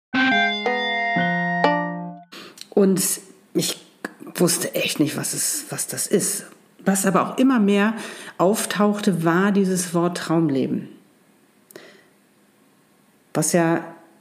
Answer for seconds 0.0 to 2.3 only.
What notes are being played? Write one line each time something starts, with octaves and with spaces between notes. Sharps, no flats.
C4 C#4 G5
G#3 F5
B3 A#5
F3 F#6 G7
D4